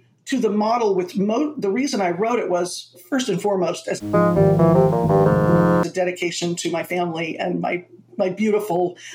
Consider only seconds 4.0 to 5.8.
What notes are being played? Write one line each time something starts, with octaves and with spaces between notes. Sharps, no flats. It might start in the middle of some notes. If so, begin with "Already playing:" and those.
Already playing: G#2
F3 G#3
G#1 G3
E3 F3
C3
F3
A#2
G#1
G2
F1 G#2
F3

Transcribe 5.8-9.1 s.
a dedication to my family and my my beautiful